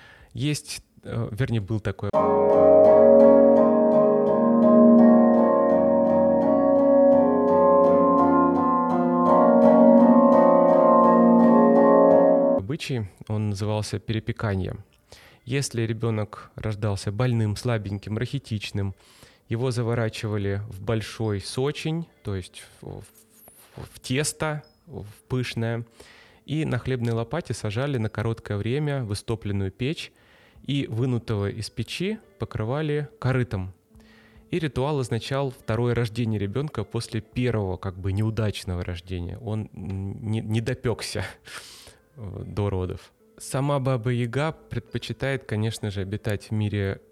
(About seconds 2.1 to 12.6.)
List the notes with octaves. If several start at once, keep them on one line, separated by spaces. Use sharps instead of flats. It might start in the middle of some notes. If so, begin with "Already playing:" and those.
F#2 D#3 G#3 D#4
F#2 D#3 G#3 D#4
C#3 F#3 A#3 C#4
C#3 F#3 A#3 C#4
D#3 G#3 D#4
D#3 G#3 D#4
A#2 G#3 D#4
A#2 G#3 D#4
F3 A#3 C#4 F#4
F3 A#3 C#4 F#4
F#2 D#3 F#3
F#2 D#3 F#3
B2 F#3 C#4
B2 F#3 C#4
F#2 C#3 F3
F#2 C#3 F3
F#2 F3 B3 F4
F#2 F3 B3 F4
F3 B3 F4
F3 B3 F4
B2 F#3 A#3 C#4
B2 F#3 A#3 C#4
F3 B3 D#4 F#4
F3 B3 D#4 F#4
F3 A#3 D#4 F#4
F3 A#3 D#4 F#4
F3 G#3 C#4 F#4
F3 G#3 C#4 F#4
B2 F#3 C#4 F4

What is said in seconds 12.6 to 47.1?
обычай, он назывался перепекание. Если ребенок рождался больным, слабеньким, рахитичным, его заворачивали в большой сочень, то есть в, в тесто, пышное, и на хлебной лопате сажали на короткое время в истопленную печь и вынутого из печи покрывали корытом. И ритуал означал второе рождение ребенка после первого как бы неудачного рождения. Он не, не допекся до родов. Сама Баба Яга предпочитает, конечно же, обитать в мире